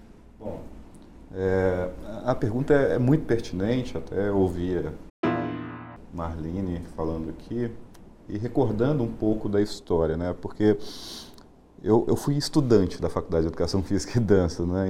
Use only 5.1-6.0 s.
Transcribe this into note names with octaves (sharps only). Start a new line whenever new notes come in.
A#1 E2 D4 E4 F4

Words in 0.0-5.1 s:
Bom, é, a pergunta é, muito pertinente, até ouvia